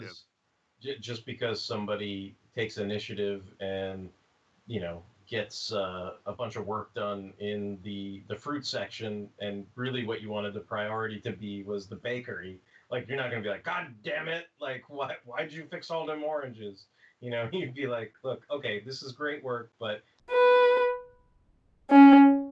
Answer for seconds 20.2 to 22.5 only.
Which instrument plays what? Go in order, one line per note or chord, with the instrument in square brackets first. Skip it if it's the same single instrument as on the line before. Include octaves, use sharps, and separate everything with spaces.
[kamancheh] B4
C#4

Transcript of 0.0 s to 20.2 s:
because ju- just because somebody takes initiative and you know gets uh, a bunch of work done in the the fruit section, and really what you wanted the priority to be was the bakery. Like you're not gonna be like, God damn it! Like why why'd you fix all them oranges? You know, you'd be like, look, okay, this is great work, but